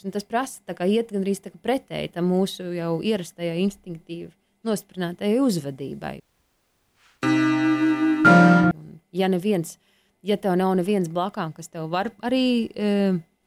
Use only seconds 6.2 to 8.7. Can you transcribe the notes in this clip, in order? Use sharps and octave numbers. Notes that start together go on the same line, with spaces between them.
C3 D#4
C#3 F3 G3 A#3 F6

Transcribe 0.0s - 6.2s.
Un tas prasa iet gandrīz pretēji tam mūsu jau ierastajai instinktīvi nostiprinātajai uzvedībai.